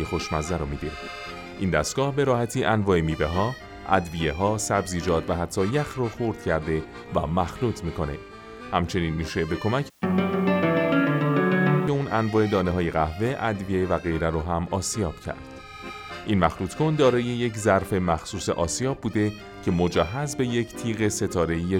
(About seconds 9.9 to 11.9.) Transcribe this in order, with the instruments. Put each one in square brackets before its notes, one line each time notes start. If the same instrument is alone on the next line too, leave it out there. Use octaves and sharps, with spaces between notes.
[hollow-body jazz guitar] F#2
G3
F#2
D4
E3
D4
C#4
D3
D3
F#3
F#3
D3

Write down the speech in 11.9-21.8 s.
اون انواع دانه های قهوه، ادویه و غیره رو هم آسیاب کرد. این مخلوط کن دارای یک ظرف مخصوص آسیاب بوده که مجهز به یک تیغ ستاره